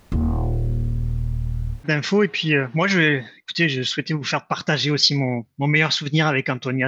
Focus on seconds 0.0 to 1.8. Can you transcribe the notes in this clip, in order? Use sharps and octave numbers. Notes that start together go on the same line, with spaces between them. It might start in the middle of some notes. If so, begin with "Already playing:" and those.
D#1 A#2